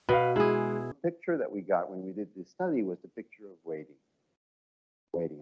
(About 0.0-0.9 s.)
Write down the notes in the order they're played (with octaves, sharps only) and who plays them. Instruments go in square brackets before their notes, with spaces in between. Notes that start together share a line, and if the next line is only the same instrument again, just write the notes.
[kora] B2 [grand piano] B4 F5
[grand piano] G#3 [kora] E4 G#4